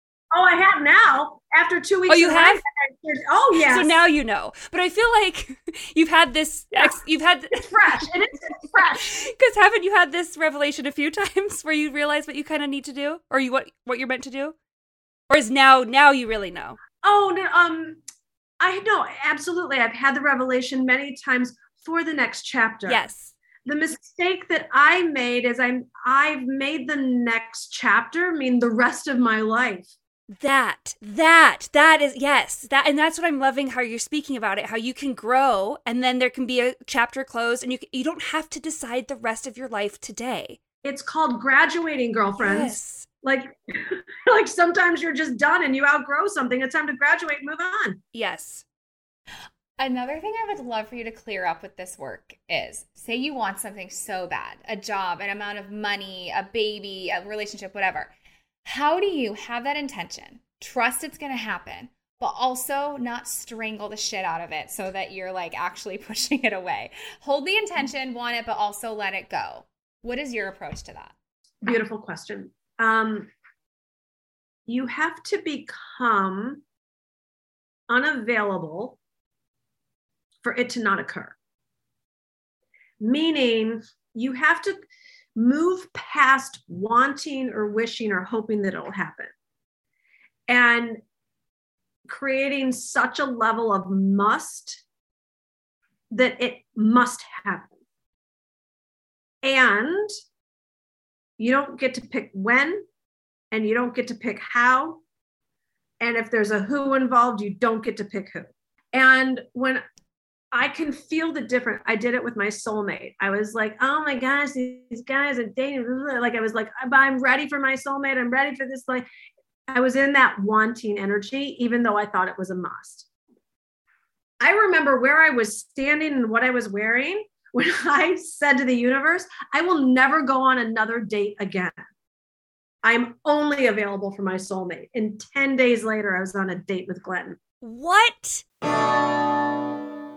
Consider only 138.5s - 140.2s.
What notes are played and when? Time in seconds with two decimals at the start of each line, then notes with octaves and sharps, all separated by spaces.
138.62 B2 A3 D4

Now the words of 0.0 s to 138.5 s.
Oh, I have now. After two weeks. Oh, you have. oh, yeah. So now you know. But I feel like you've had this. Yeah. Ex, you've had. It's fresh. It is fresh. Because haven't you had this revelation a few times where you realize what you kind of need to do, or you what what you're meant to do, or is now now you really know? Oh no. Um, I know absolutely. I've had the revelation many times for the next chapter. Yes the mistake that I made is I'm I've made the next chapter mean the rest of my life. That that that is yes that and that's what I'm loving how you're speaking about it how you can grow and then there can be a chapter closed and you you don't have to decide the rest of your life today. It's called graduating, girlfriends. Yes. Like like sometimes you're just done and you outgrow something. It's time to graduate, move on. Yes. Another thing I would love for you to clear up with this work is say you want something so bad a job, an amount of money, a baby, a relationship, whatever. How do you have that intention, trust it's going to happen, but also not strangle the shit out of it so that you're like actually pushing it away? Hold the intention, want it, but also let it go. What is your approach to that? Beautiful question. Um, you have to become unavailable for it to not occur. Meaning, you have to move past wanting or wishing or hoping that it'll happen and creating such a level of must that it must happen. And you don't get to pick when and you don't get to pick how. And if there's a who involved, you don't get to pick who. And when I can feel the difference. I did it with my soulmate. I was like, oh my gosh, these guys are dating. Like I was like, I'm ready for my soulmate. I'm ready for this. Like I was in that wanting energy, even though I thought it was a must. I remember where I was standing and what I was wearing when I said to the universe, I will never go on another date again. I'm only available for my soulmate. And 10 days later, I was on a date with Glenn. What?